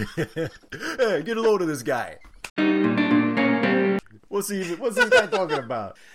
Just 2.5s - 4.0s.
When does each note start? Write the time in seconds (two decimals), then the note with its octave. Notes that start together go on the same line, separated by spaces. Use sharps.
2.58 G3 D#4
2.84 A#2
2.98 D4
3.11 A#2
3.37 A#3 C#4
3.63 G3 C4